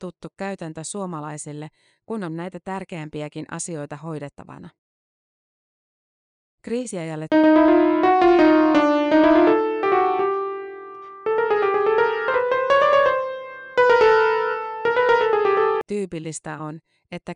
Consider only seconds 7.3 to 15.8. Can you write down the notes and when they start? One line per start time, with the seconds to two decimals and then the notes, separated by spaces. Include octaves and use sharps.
7.32 D#4
7.44 D#4
7.56 E4
7.68 F4
8.03 F#4
8.21 F4
8.39 D#4
8.75 D4
9.11 D#4
9.24 E4
9.35 F4
9.47 A4
9.83 G4
9.92 F#4
10.19 G4
11.26 A4
11.38 A#4
11.50 G#4
11.62 G4
11.74 G#4
11.86 A4
11.98 A#4
12.28 C5
12.34 B4
12.51 C5
12.70 C#5
12.82 D5
12.93 C#5
13.06 C5
13.77 B4
13.90 A#4
14.01 A4
14.85 A#4
14.96 B4
15.09 A#4
15.21 A4
15.33 G#4
15.45 G4
15.57 A4